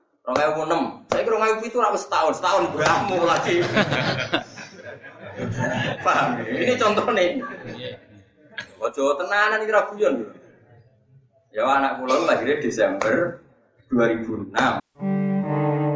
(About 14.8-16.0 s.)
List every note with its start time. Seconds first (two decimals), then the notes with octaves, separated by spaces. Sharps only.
14.98 D3 G3
15.46 D3 D#3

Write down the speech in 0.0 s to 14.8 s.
2006. Saya kira 2007 ora setahun, setahun beramu lagi. Paham? Ini contoh nih. Ojo tenanan iki ra guyon Ya anak kula lahirnya Desember 2006,